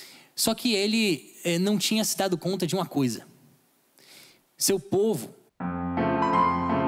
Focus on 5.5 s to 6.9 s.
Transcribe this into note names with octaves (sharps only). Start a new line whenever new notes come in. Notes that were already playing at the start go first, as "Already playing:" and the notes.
F2
C#3 F3 A3
B5
F2 C6
C#3 F3 A3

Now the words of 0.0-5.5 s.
Só que ele é, não tinha se dado conta de uma coisa: seu povo,